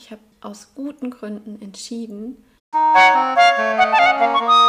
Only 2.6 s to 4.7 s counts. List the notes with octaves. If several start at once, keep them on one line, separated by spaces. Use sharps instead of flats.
D#4
C#5 F#5
C4
C#5 F5
A3
D#5 F#5
A5
C#4 F5
F#5
A#3 F5
C#6
A#3
D#6